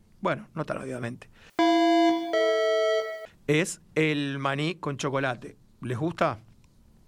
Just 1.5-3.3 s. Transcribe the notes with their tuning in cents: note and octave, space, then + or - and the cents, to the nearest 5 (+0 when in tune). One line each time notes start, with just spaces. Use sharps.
E4 +0 F5 -25
A4 +0 E5 -35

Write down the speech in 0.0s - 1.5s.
bueno, no tan obviamente,